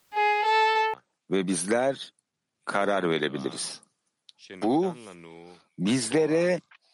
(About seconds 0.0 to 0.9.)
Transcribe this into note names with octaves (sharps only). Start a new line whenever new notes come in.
G#4
A4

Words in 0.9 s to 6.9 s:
ve bizler karar verebiliriz. Bu bizlere